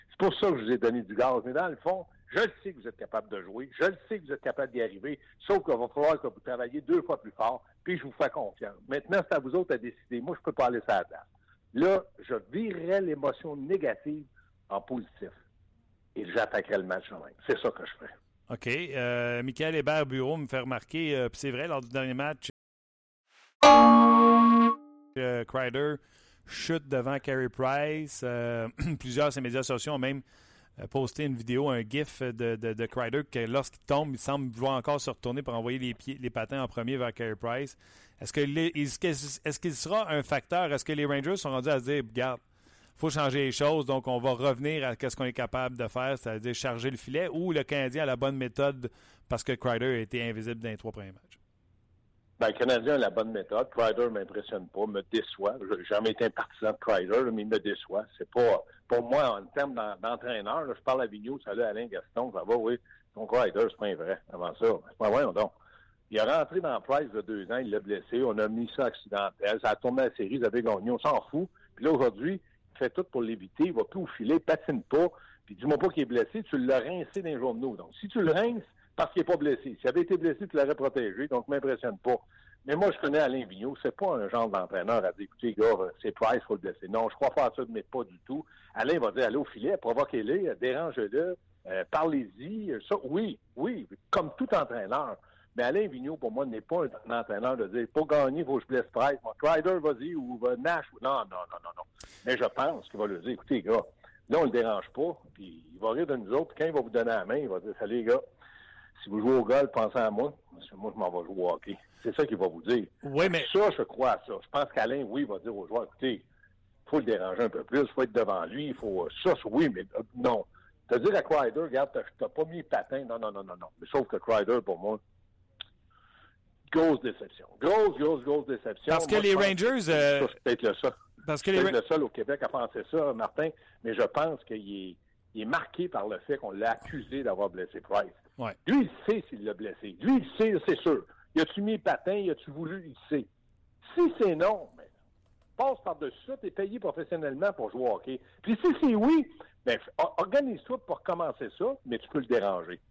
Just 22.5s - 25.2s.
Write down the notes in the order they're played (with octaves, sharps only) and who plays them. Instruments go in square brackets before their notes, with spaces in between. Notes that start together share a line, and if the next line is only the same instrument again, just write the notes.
[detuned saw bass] A#3 [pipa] D4 G#4 [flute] C#6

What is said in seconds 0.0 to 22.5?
C'est pour ça que je vous ai donné du gaz. Mais dans le fond, je le sais que vous êtes capable de jouer. Je le sais que vous êtes capable d'y arriver. Sauf qu'il va falloir que vous travailliez deux fois plus fort. Puis je vous fais confiance. Maintenant, c'est à vous autres à décider. Moi, je peux pas aller sur la place. Là, je virerais l'émotion négative en positif. Et j'attaquerai le match même. C'est ça que je ferai. OK. Euh, Michael Hébert Bureau me fait remarquer, euh, puis c'est vrai, lors du dernier match,